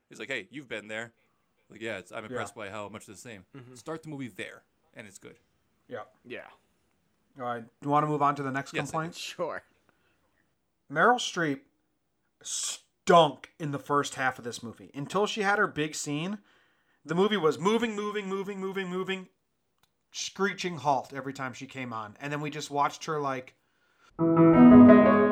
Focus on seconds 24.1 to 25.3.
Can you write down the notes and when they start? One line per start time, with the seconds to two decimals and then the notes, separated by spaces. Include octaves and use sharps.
24.19 E3
24.36 E3
24.53 B3 D#4
24.71 G#3
24.89 G#3
25.06 C#5